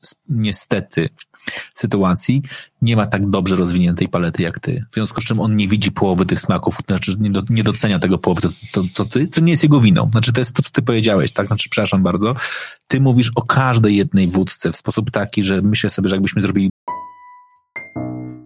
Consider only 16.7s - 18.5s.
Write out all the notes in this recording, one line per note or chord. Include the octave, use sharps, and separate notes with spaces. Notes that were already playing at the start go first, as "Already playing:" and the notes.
B5
C7
B1